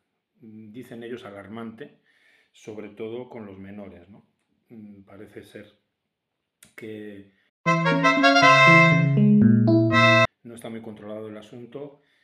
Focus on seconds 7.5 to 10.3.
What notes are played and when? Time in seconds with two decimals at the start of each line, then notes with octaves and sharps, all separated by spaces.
7.66 E3 C5 E5
7.85 A#4 C#5
7.92 C#4
8.04 C5 E5
8.17 C#4
8.23 C#5 F5
8.35 F5
8.42 C#3 C5 E5
8.67 E3
8.92 C#3
9.17 G#3
9.42 A#2
9.67 E4
9.92 A#2 C5 E5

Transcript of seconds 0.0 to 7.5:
dicen ellos, alarmante, sobre todo con los menores. ¿no? Mm, parece ser que